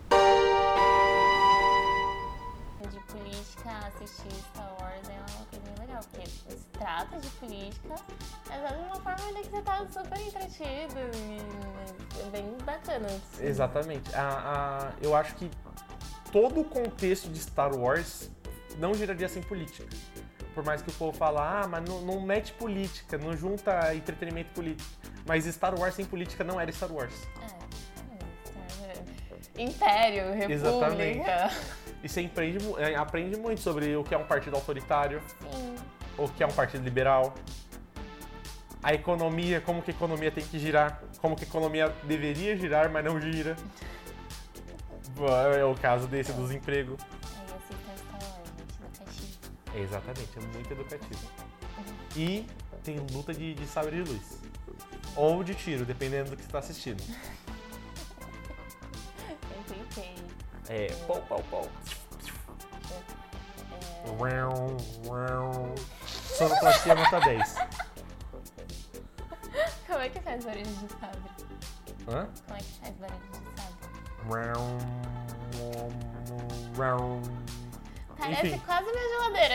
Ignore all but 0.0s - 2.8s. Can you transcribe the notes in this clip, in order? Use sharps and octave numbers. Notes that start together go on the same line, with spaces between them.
G4 A#4 D5
B5